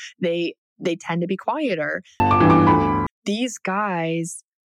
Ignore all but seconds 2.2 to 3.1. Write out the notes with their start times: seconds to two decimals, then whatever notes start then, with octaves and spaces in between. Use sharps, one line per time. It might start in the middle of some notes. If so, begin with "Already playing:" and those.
Already playing: G1 A5
2.31 D6
2.40 G2 E3
2.50 D6
2.67 D2 B5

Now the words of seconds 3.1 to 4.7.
These guys